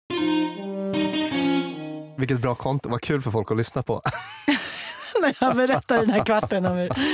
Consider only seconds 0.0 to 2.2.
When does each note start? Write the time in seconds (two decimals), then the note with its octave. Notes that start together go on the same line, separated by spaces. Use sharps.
0.11 F4
0.17 F3 D#4
0.55 G3
0.94 D#4
1.13 D#4
1.32 F3 C#4
1.71 D#3